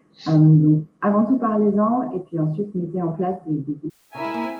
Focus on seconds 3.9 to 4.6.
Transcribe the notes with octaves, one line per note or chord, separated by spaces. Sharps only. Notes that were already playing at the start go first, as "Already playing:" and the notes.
C#3 E4 A#4 E5 G#5
G#3
A#3
C4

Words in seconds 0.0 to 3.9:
donc, avant tout, parlez-en et puis ensuite, mettez en place des,